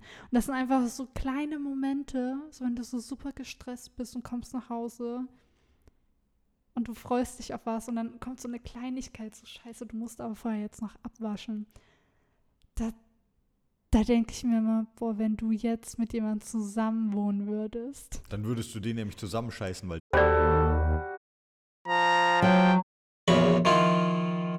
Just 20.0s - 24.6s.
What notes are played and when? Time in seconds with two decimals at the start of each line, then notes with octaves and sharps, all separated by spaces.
20.13 D#2 G3 F#4 G4 A4 C5 D5
21.88 F3 A#5
22.42 F#3 G5
23.28 A#1 E2 C#3 F#4 B5 C#6
23.65 D#3 F3 E4 F4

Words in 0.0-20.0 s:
Und das sind einfach so kleine Momente, so wenn du so super gestresst bist und kommst nach Hause und du freust dich auf was und dann kommt so eine Kleinigkeit, so scheiße, du musst aber vorher jetzt noch abwaschen. Da, da denke ich mir immer, boah, wenn du jetzt mit jemandem zusammen wohnen würdest. Dann würdest du den nämlich zusammenscheißen, weil